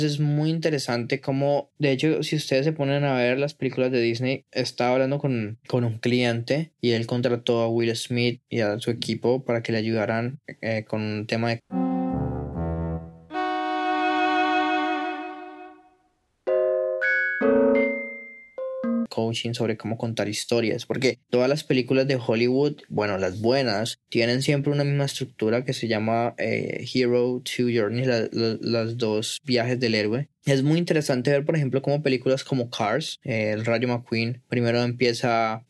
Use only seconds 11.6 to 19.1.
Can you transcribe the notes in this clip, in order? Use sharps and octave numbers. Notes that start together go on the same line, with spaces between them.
F#3 C4
D2 B2
E2
D#4 F#4
F#4 C5 D#5
F#6 G#6 C#7
A3 A#3 C4 A4 A#4 C#5
C7
C5
A#3